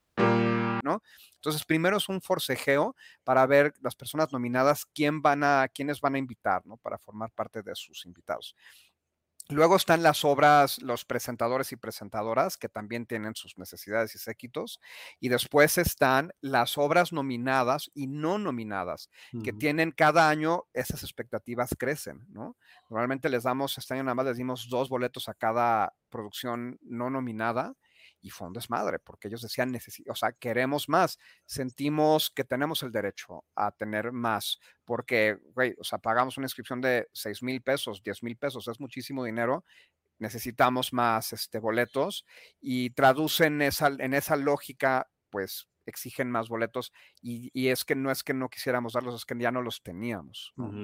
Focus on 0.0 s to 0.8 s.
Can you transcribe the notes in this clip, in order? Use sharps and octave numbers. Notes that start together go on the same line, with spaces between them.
A#2 G3 A#3